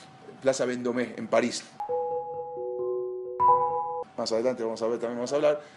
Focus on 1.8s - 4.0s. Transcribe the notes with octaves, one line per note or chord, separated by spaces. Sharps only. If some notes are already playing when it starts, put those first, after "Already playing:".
Already playing: G#5
B4
B4
B4
F#4
F#4
F#4
B4
B5
B4 G#5
B4